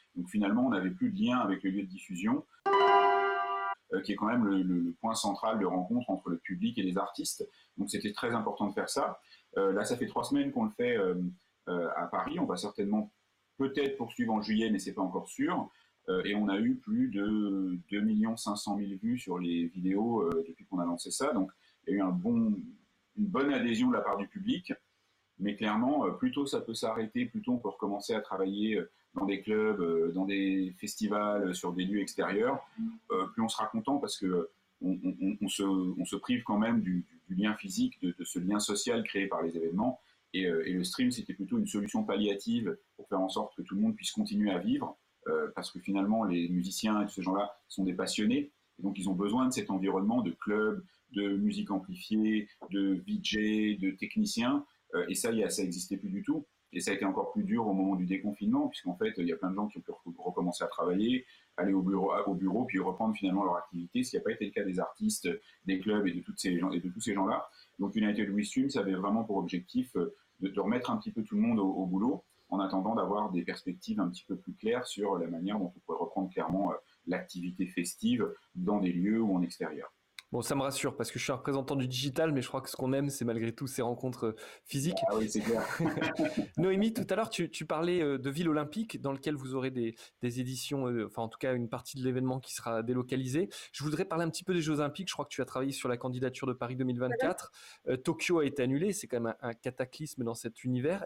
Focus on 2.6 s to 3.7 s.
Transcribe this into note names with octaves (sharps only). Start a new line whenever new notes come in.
G4
B5
F5
G4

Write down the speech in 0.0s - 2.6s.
Donc finalement, on n'avait plus de lien avec le lieu de diffusion,